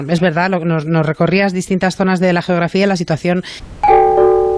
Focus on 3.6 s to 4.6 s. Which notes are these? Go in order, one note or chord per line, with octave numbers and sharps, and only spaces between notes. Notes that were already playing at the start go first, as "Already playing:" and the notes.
G#5
F#4 A4 D5 G5
F#4 A4 D5